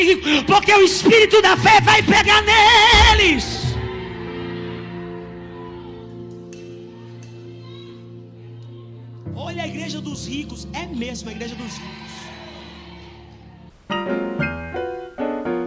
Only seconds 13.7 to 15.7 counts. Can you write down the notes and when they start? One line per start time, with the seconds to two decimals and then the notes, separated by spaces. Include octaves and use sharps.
13.90 G3 F4 A#5 D#6 A#6 F7
14.06 F#3 G#3 A#3 C4 F4 A#4
14.39 E2 F6 G6 C7 D#7
14.72 F4 F#4 B4
15.18 B3 C#4 D4 G#4 A4 D#5
15.45 F3 B3 F4 A#4 C#5